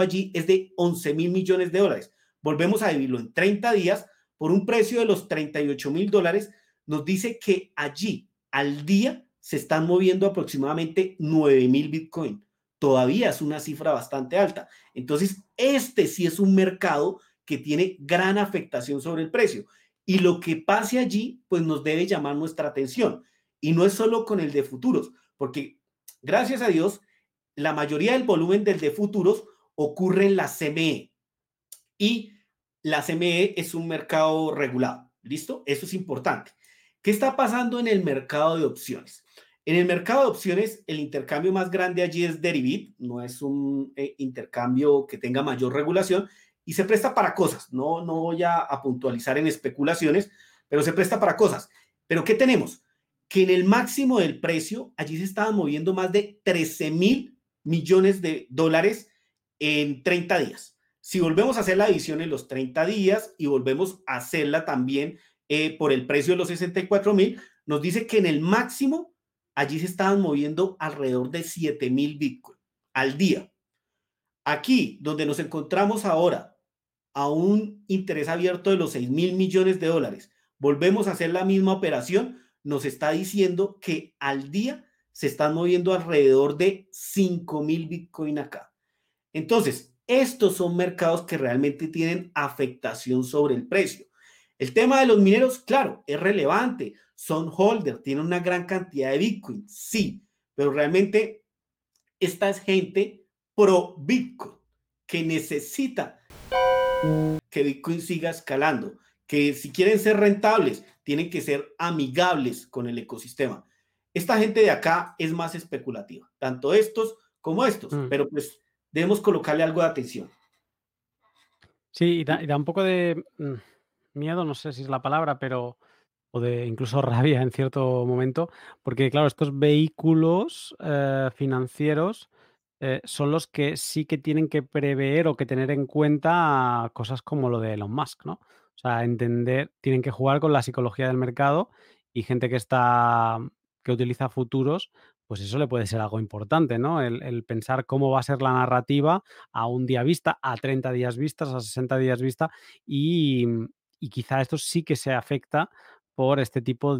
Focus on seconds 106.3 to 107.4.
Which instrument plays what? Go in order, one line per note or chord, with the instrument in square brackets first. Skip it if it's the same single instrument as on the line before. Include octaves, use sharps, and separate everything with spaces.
[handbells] C5 F#5 B5
[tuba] D#3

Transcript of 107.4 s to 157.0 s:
que Bitcoin siga escalando, que si quieren ser rentables, tienen que ser amigables con el ecosistema. Esta gente de acá es más especulativa, tanto estos como estos, mm. pero pues debemos colocarle algo de atención. Sí, y da, un poco de mm, miedo, no sé si es la palabra, pero o de incluso rabia en cierto momento, porque claro, estos vehículos eh, financieros eh, son los que sí que tienen que prever o que tener en cuenta cosas como lo de Elon Musk, ¿no? O sea, entender, tienen que jugar con la psicología del mercado y gente que está, que utiliza futuros, pues eso le puede ser algo importante, ¿no? El, pensar cómo va a ser la narrativa a un día vista, a 30 días vistas, a 60 días vista y, y quizá esto sí que se afecta por este tipo